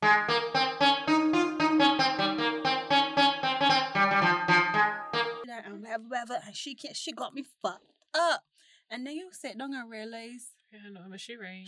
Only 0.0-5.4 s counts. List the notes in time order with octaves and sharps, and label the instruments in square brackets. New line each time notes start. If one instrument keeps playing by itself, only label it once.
[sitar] G#3
A#3
C4
C#4
D#4
F4
D#4
C#4
C4
G3
A#3
C4
C#4
C#4
C4
C#4
C4
G3
G3
F3
F3
G#3
A#3